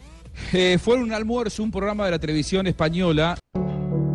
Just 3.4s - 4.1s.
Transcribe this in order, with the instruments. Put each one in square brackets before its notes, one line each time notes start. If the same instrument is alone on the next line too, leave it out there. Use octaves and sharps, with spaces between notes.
[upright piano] D2 [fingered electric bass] F#3
[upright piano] D3 B3 E4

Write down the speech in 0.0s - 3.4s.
Eh, fue un almuerzo, un programa de la televisión española.